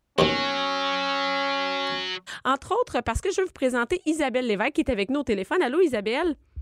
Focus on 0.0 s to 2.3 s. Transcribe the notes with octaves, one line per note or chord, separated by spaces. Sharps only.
D#2 B2 D#3 F#3 C#4